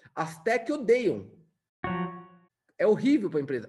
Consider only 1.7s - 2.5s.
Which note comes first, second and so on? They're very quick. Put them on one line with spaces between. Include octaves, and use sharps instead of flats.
F#4 F#3 F3